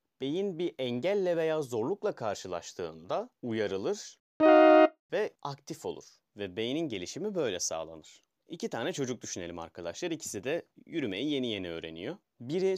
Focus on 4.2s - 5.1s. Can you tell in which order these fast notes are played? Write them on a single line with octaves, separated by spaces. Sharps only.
D#4 D#5 F#4 F5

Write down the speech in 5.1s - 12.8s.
ve aktif olur ve beynin gelişimi böyle sağlanır. İki tane çocuk düşünelim arkadaşlar. İkisi de yürümeyi yeni yeni öğreniyor. Biri